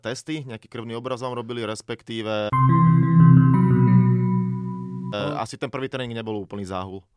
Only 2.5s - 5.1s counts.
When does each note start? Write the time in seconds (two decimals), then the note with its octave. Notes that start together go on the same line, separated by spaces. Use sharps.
2.52 C3 C6
2.69 E3
2.87 C3
3.03 E3
3.20 C3
3.37 C3
3.54 F#3 B5
3.71 B2
3.87 F#3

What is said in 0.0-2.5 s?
testy, nejaký krvný obraz vám robili, respektíve